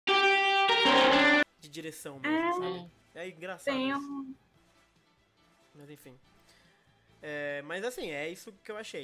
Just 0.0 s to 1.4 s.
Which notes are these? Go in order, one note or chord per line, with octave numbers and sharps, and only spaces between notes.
G4
A#4
C#4 C5
D4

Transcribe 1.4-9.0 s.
de direção mesmo, sabe? É engraçado. Tem um. Mas enfim. É, mas assim, é isso que eu achei.